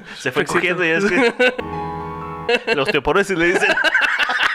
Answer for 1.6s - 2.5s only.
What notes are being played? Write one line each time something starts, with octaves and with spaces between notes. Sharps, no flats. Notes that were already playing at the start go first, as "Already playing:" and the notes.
Already playing: E2 D#3 G#3 B3 A5 C#6
G#5 B5
A5 C#6
C#6 E6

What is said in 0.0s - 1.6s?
Se fue cogiendo y es que